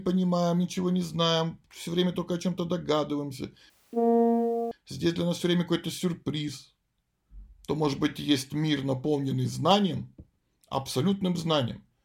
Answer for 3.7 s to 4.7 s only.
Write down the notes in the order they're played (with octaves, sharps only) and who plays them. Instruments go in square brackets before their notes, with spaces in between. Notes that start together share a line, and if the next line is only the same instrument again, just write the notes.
[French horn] A#3